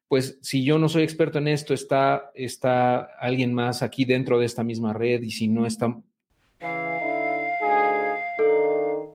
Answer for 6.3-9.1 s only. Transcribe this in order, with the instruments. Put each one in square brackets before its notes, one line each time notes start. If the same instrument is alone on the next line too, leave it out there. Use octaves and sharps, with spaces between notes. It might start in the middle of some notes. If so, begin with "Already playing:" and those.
[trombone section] C#3 E3 [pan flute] F5
[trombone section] D3 D#4 E4
D2 D#4 G#4
[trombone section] D#3 D4 D#4 [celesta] A4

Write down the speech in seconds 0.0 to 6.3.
pues si yo no soy experto en esto, está, está alguien más aquí dentro de esta misma red y si no está,